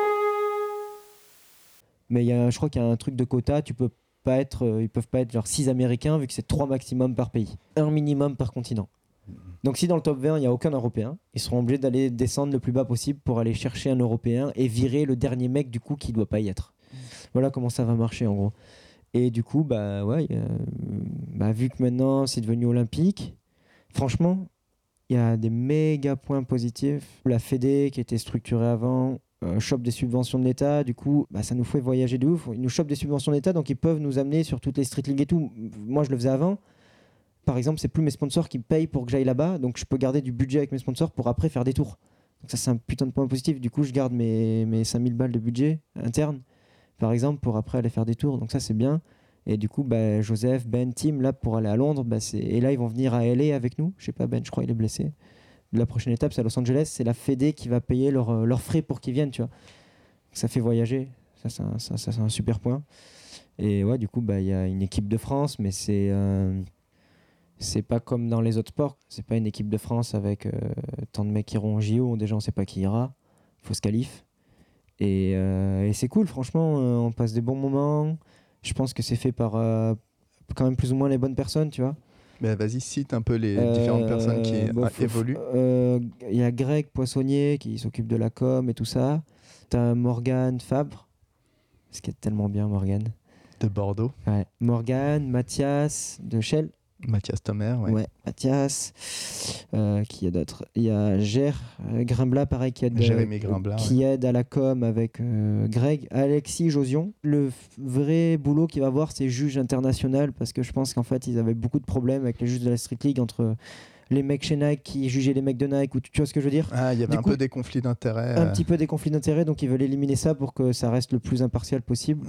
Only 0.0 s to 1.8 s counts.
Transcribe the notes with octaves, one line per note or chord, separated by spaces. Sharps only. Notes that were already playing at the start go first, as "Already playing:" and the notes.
Already playing: G#4